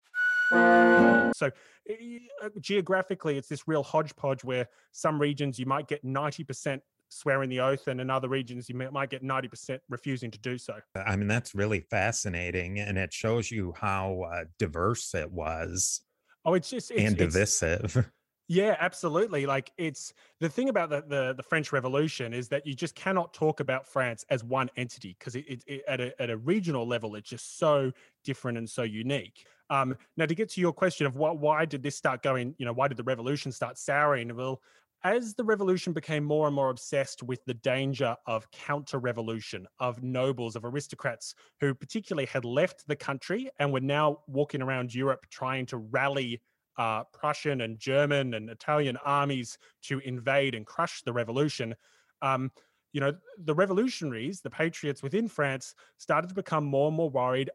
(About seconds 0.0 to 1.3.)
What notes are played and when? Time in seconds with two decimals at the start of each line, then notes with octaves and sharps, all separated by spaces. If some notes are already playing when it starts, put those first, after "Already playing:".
0.15 F#6
0.53 F3 A#3
0.97 A#2 G#3 A#3 C#4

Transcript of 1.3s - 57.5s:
So, uh, geographically, it's this real hodgepodge where some regions you might get 90% swearing the oath, and in other regions you might get 90% refusing to do so. I mean, that's really fascinating, and it shows you how uh, diverse it was. Oh, it's just it's, and divisive. yeah, absolutely. Like it's the thing about the, the, the French Revolution is that you just cannot talk about France as one entity because it, it, it, at a at a regional level it's just so different and so unique. Um, now to get to your question of what why did this start going? You know, why did the revolution start souring? Well, as the revolution became more and more obsessed with the danger of counter revolution, of nobles, of aristocrats who particularly had left the country and were now walking around Europe trying to rally uh, Prussian and German and Italian armies to invade and crush the revolution, um, you know, the revolutionaries, the patriots within France, started to become more and more worried